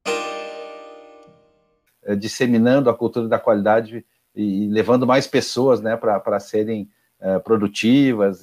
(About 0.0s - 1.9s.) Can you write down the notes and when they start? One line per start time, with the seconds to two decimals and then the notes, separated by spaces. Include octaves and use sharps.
0.06 D4 D#4 F4 G4 A#4 A5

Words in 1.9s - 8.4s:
eh, disseminando a cultura da qualidade e levando mais pessoas, né, para serem uh, produtivas